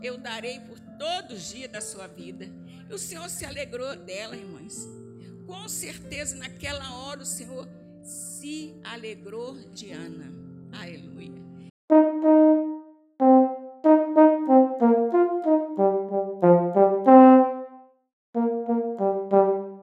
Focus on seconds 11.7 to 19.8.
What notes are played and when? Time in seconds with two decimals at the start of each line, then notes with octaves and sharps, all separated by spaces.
11.91 D#4
12.23 D#4
13.20 C4
13.85 D#4
14.17 D#4
14.49 C4
14.81 A#3
15.13 F4
15.45 D#4
15.78 G3
16.11 G3
16.42 F3
16.75 G3
17.06 C4
18.35 A#3
18.69 A#3
19.00 G3
19.32 G3